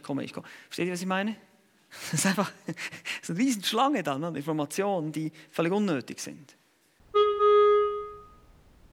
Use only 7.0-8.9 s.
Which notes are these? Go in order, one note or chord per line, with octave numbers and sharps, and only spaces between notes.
G#4
G#4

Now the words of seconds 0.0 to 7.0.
komme, ich komme. Versteht ihr, was ich meine? Das ist einfach das ist eine riesen Schlange dann an Informationen, die völlig unnötig sind.